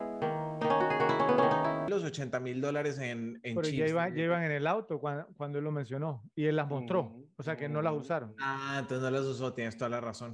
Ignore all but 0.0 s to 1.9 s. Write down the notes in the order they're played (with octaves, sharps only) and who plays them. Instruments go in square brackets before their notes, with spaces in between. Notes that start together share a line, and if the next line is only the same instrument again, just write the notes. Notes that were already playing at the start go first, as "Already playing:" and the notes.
Already playing: [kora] G#3 B3 E4
D#3 A#3
D#3 A#3 D#4
C#4
F#4
G#4
D#3 A#3 F#4
E4
C#4
B3
D#3 A#3 C#4
D#4
E4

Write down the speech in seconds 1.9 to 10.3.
los 80 mil dólares en, en Pero ya iban, ya iban en el auto cuando, cuando él lo mencionó y él las mostró. Ujú, O sea que no las usaron. Ah, entonces no las usó, tienes toda la razón.